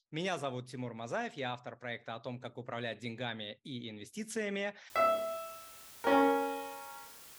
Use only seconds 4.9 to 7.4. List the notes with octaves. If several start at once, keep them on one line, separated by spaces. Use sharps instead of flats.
E5
C#4 A#4